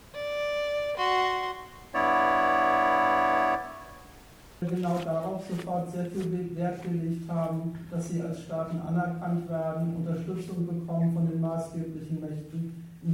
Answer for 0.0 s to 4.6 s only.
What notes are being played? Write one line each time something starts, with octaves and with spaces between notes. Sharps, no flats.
D5
F#4 C6
G2 B3 E4 C#5 D5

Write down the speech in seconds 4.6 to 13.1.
genau darauf sofort sehr viel Wert gelegt haben, dass sie als Staaten anerkannt werden, Unterstützung bekommen von den maßgeblichen Mächten, in